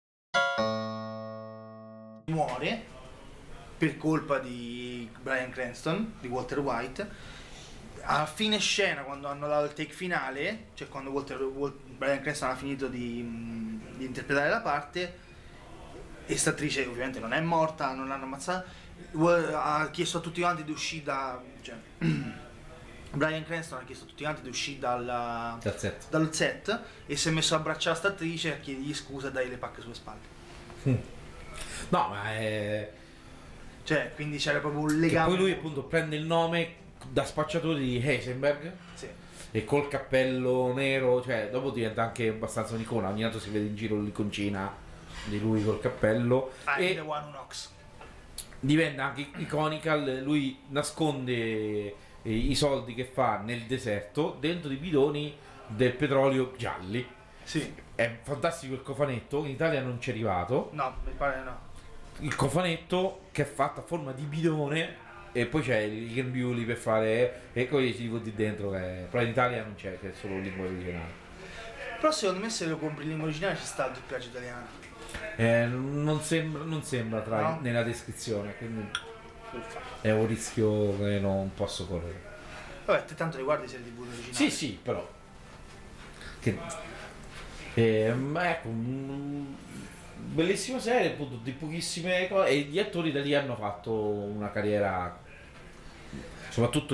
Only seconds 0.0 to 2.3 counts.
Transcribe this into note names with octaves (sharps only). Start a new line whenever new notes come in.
C#5 F5 B5
A2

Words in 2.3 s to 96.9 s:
muore per colpa di Brian Cranston, di Walter White. A fine scena, quando hanno dato il take finale, cioè quando Walter, Wal- Brian Cranston ha finito di, di interpretare la parte, e sta attrice ovviamente non è morta, non l'hanno ammazzata, ha chiesto a tutti quanti di uscire da... Cioè, Brian Cranston ha chiesto a tutti quanti di uscire dalla, Dal set. dal set e si è messo a abbracciare sta attrice a chiedergli scusa e dargli le pacche sulle spalle. No, ma è. Cioè, quindi c'era proprio un Che legame. poi lui appunto prende il nome da spacciatore di Heisenberg Sì. e col cappello nero, cioè dopo diventa anche abbastanza un'icona, ogni tanto si vede in giro l'iconcina di lui col cappello the e one who knocks. diventa anche iconica, lui nasconde eh, i soldi che fa nel deserto dentro di bidoni del petrolio gialli. Sì. È fantastico il cofanetto, in Italia non c'è arrivato. No, mi pare no. Il cofanetto che è fatto a forma di bidone e poi c'è il grembiuli per fare e poi ci butti dentro che però in Italia non c'è che è solo lingua originale Però secondo me se lo compri in lingua originale ci sta il doppiaggio italiano. Eh, non sembra, non sembra tra- No? nella descrizione quindi è un rischio che non posso correre Vabbè, te tanto le guardi serie tv originali. sì sì però che, eh, ma ecco mm, bellissima serie appunto di pochissime cose e gli attori da lì hanno fatto una carriera soprattutto